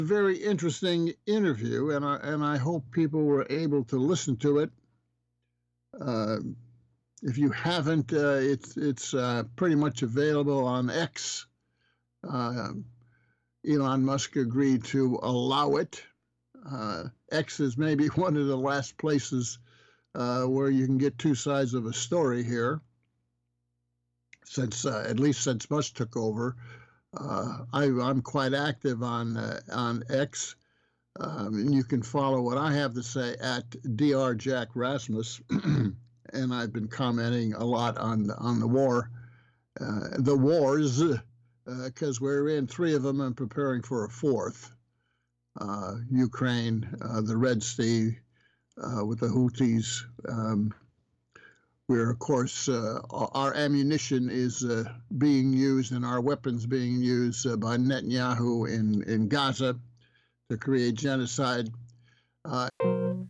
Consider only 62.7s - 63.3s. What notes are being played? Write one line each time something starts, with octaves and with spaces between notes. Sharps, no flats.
B2 F#3 A#4 C5